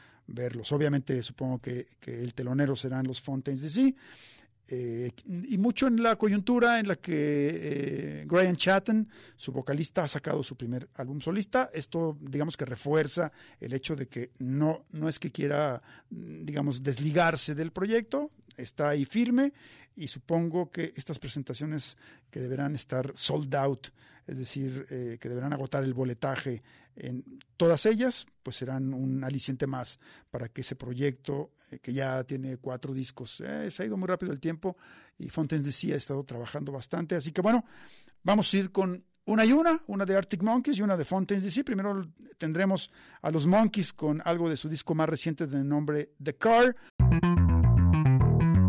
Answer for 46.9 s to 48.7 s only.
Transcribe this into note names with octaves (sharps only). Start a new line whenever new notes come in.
B1
E3
F3
F2
E2
A#1
F2
D#3
C3
D#1
E3
F#2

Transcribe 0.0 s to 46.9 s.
verlos. Obviamente supongo que, el telonero serán los Fontaines DC. Eh, y mucho en la coyuntura en la que eh, Brian Chatten, su vocalista, ha sacado su primer álbum solista. Esto, digamos que refuerza el hecho de que no, no es que quiera, digamos, desligarse del proyecto, está ahí firme y supongo que estas presentaciones que deberán estar sold out, es decir, eh, que deberán agotar el boletaje en todas ellas, pues serán un aliciente más para que ese proyecto, eh, que ya tiene cuatro discos, eh, se ha ido muy rápido el tiempo y Fontaines DC ha estado trabajando bastante, así que bueno, vamos a ir con una y una, una de Arctic Monkeys y una de Fontaines DC. Primero tendremos a los Monkeys con algo de su disco más reciente de nombre The Car,